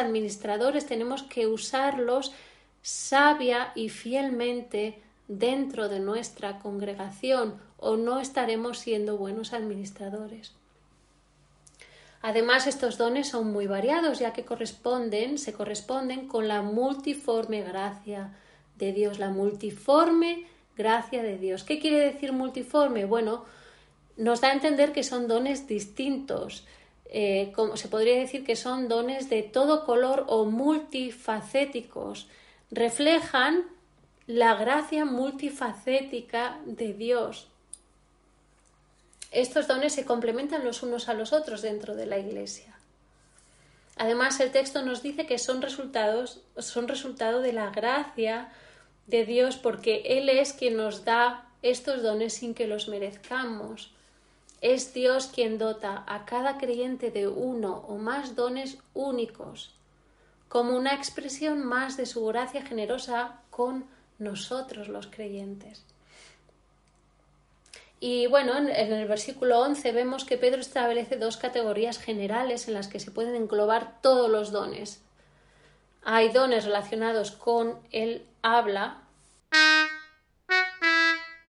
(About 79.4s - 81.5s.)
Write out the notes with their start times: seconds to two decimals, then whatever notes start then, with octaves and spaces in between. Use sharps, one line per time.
79.53 D#4
80.50 F#4
80.82 E4